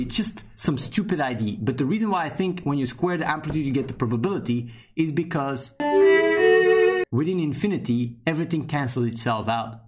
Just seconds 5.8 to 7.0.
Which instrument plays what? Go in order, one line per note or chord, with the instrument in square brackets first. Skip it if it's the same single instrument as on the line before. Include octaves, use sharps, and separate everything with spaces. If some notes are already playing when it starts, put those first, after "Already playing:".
Already playing: [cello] D4
[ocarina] G4
[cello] E4
[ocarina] G#4
[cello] F#4 [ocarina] A4
[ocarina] A4
A#4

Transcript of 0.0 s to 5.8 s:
It's just some stupid idea. But the reason why I think when you square the amplitude, you get the probability is because